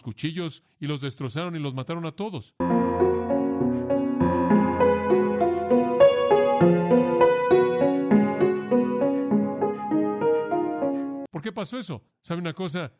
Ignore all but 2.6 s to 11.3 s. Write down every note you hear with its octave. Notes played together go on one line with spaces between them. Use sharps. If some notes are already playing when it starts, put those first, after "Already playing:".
Already playing: F2
A#3
F#4
C#4
B2
C#4
F2
G#3
B4
F#4
F4
B3
C#5
G#4
F3
B3
B4
F#4
C#4
G#3
F#4
B3
C#4
G#3
G#4
D#4
A#4
F4
C#4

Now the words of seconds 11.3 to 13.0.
¿Por qué pasó eso? ¿Sabe una cosa?